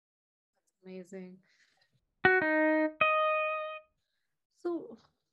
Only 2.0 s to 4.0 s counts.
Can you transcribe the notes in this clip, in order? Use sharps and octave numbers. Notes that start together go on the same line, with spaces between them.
F#4
D#4
D#5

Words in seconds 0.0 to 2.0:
That's amazing.